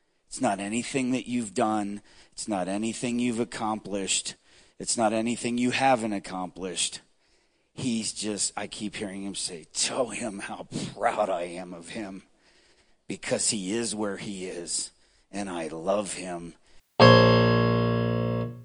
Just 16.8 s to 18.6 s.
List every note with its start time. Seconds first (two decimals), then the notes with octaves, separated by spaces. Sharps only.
17.00 A#1 C5 C#5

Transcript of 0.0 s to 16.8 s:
It's not anything that you've done. It's not anything you've accomplished. It's not anything you haven't accomplished. He's just, I keep hearing him say, Tell him how proud I am of him because he is where he is and I love him